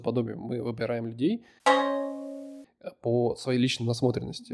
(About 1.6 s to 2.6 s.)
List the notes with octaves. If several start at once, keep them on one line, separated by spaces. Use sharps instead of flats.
C#4 C5 C#5 D#5